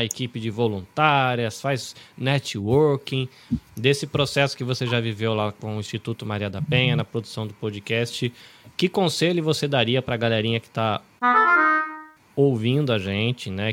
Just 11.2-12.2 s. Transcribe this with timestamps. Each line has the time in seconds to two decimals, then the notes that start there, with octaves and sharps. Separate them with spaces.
11.23 B3
11.34 A4
11.45 F4
11.57 D#4